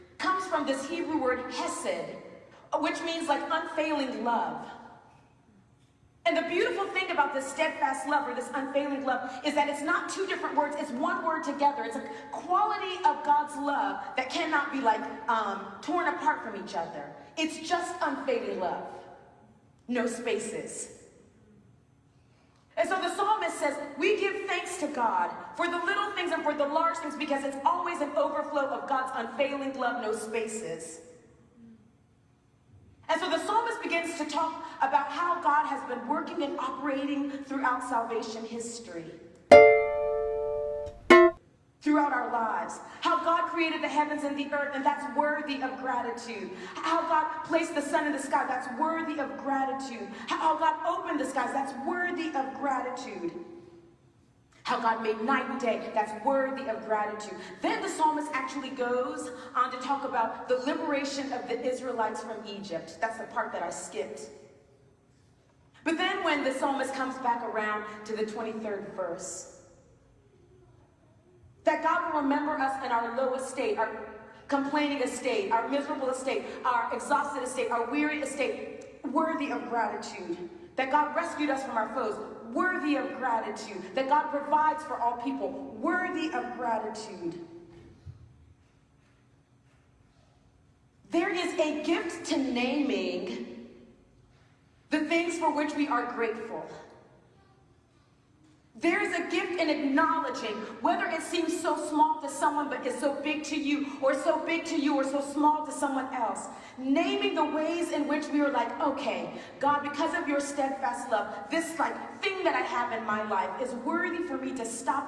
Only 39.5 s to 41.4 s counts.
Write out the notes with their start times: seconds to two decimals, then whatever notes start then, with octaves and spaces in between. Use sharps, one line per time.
39.51 A4 D5 F5
41.10 F4 E5